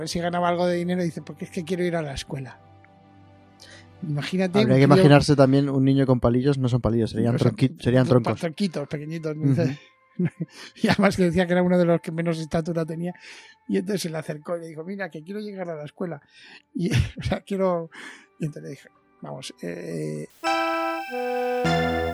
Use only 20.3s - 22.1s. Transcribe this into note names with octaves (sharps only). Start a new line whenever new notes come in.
E4 G5 E7
B3
E2 F5 A6